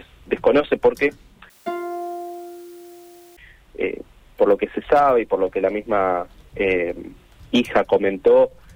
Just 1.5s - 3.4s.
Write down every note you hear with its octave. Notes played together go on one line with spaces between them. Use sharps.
F4 F5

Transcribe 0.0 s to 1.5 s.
desconoce porque,